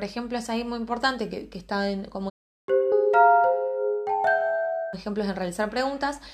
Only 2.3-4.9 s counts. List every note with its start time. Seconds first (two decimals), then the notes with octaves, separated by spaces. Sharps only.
2.68 G4 C5
2.92 G#4
3.13 F5 A#5 F6
3.44 C5
4.07 G5 A5
4.24 E5 F#5 G6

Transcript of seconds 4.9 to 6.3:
ejemplos en realizar preguntas,